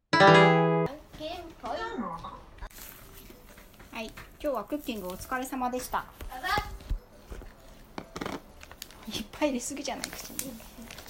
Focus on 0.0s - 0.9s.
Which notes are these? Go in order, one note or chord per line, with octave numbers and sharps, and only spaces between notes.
E4
G3
E3
G#4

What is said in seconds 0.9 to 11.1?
けんぽいはい。今日はクッキングお疲れ様でした。ババいっぱい入れすぎじゃない口に。